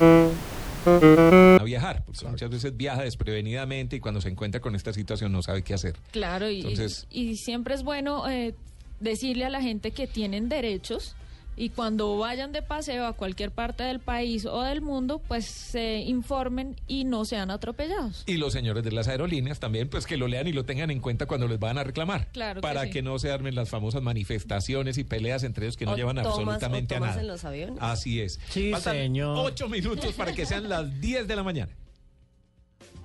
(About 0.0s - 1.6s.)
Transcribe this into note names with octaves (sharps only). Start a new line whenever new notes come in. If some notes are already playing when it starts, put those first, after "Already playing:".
Already playing: E3
F3
D#3
E3
F#3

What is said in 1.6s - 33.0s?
a viajar, porque muchas veces viaja desprevenidamente y cuando se encuentra con esta situación no sabe qué hacer. Claro, y, Entonces- y, y siempre es bueno eh, decirle a la gente que tienen derechos y cuando vayan de paseo a cualquier parte del país o del mundo, pues se informen y no sean atropellados. Y los señores de las aerolíneas también, pues que lo lean y lo tengan en cuenta cuando les van a reclamar. Claro que Para sí. que no se armen las famosas manifestaciones y peleas entre ellos que no O llevan tomas- absolutamente o a nada. en los aviones. Así es. Sí, Faltan señor. Ocho minutos para que sean las 10 de la mañana.